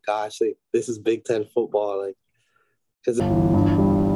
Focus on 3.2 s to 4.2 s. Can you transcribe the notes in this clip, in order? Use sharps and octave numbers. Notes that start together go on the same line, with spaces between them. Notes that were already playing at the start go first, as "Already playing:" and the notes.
Already playing: G1
E3
G2
G3